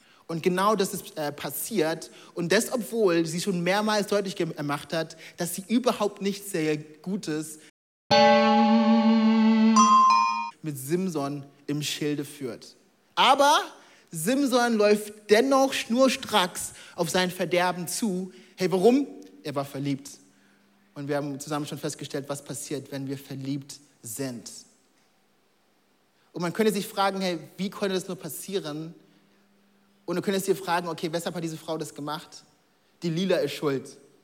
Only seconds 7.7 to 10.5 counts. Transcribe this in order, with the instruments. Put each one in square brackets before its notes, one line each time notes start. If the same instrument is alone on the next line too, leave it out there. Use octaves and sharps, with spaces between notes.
[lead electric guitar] A3 [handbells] D5 G#5
[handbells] C6 D#6
A#5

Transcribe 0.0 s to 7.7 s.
Und genau das ist äh, passiert. Und das, obwohl sie schon mehrmals deutlich gemacht hat, dass sie überhaupt nichts sehr Gutes